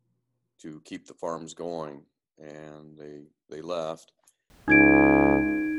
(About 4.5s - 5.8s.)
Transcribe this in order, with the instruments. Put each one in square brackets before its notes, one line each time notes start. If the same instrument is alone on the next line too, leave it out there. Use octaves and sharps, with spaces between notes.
[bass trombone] C#2 [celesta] D#4 G#6 D7